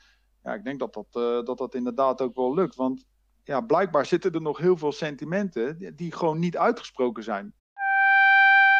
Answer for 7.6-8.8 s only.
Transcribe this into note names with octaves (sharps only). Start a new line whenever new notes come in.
G5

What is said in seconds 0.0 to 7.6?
Ja, ik denk dat dat, eh, dat, dat inderdaad ook wel lukt. Want ja, blijkbaar zitten er nog heel veel sentimenten die, die gewoon niet uitgesproken zijn.